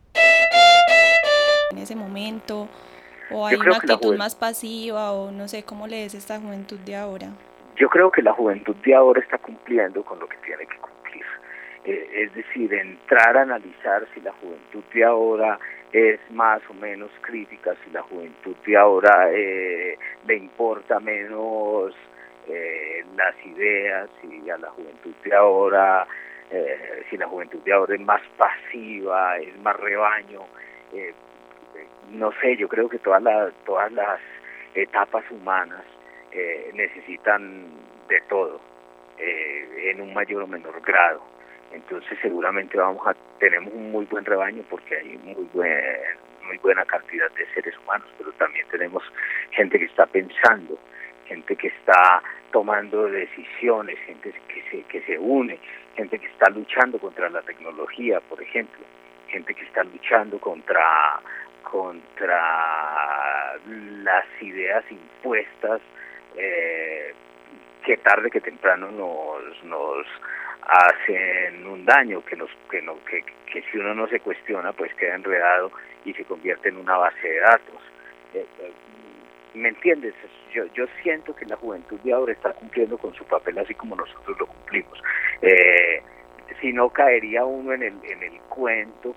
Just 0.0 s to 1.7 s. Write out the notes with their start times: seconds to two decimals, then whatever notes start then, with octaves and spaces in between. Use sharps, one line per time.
0.17 E5
0.53 F5
0.90 E5
1.26 D5